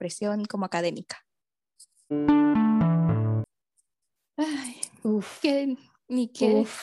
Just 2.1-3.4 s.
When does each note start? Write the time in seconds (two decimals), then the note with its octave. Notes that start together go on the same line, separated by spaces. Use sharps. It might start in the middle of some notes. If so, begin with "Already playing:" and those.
Already playing: D3
2.28 D4
2.55 A3
2.81 E3
3.09 A2